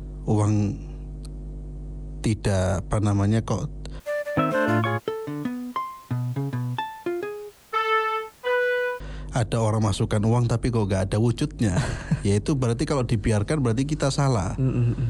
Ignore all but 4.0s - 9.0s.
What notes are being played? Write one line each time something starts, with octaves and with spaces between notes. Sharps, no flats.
D5
D5
D#3 C4 E5
A3 D4 C5
A2 F4
F4 G#4 C#5 C#6
A4
D3
B3
C6
B2
C#3
B2
A5
F4
G#4
A4
B4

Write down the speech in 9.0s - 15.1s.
ada orang masukkan uang tapi kok gak ada wujudnya. ya itu berarti kalau dibiarkan berarti kita salah. Hmm,